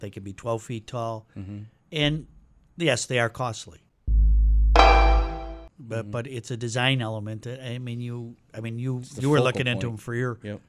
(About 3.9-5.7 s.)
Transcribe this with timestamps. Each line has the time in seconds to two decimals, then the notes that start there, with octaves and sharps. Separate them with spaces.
4.08 G#1
4.76 E3 G4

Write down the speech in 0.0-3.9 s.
They can be 12 feet tall, Mm-hmm. and yes, they are costly.